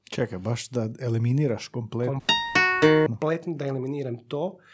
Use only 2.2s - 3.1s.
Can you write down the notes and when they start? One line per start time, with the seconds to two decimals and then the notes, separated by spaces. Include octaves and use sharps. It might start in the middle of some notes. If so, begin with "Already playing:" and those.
2.29 A#5
2.55 F#4
2.82 D#3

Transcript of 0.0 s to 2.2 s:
Čekaj, baš da eliminiraš kompletno.